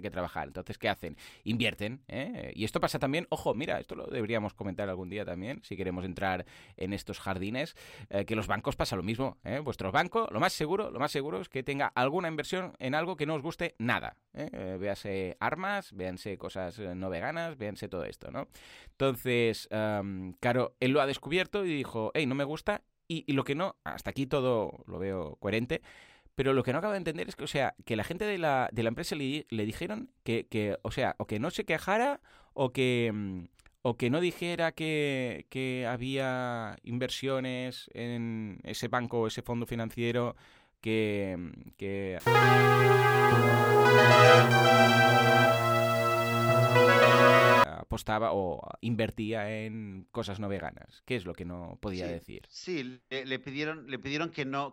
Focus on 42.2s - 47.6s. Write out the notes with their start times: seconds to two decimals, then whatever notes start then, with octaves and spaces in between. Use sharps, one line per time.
42.26 B2 A#4
42.35 G#4
42.42 B2 G4
42.51 G#4
42.62 B2
42.79 B2
42.97 B2
43.14 B2
43.32 A#2
43.50 A#2
43.67 A#2
43.85 A#2 B4
43.98 A#2 D#5
44.11 E5
44.21 A#2 G5
44.38 B2
44.51 G5
44.56 B2
44.65 E5
44.74 B2 G5
44.90 B2 E5
45.08 B2
45.26 B2
45.44 A#2
45.61 A#2
45.79 A#2
45.96 A#2
46.14 A#2
46.32 A#2
46.49 B2
46.66 B2
46.75 B4
46.85 B2 C#5
47.02 B2 D#5
47.20 B2
47.37 B2